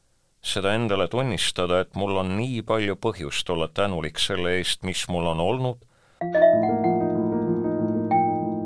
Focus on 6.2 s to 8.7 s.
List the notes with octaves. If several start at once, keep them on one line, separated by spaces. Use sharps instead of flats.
F3 F5
D#4 D#5
E5
A2
F#5
A#3
F3 F#5
D#4
A2
A#3
F3
D#4
A2
A#3
F3 G5
D#4
A2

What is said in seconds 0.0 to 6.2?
seda endale tunnistada, et mul on nii palju põhjust olla tänulik selle eest, mis mul on olnud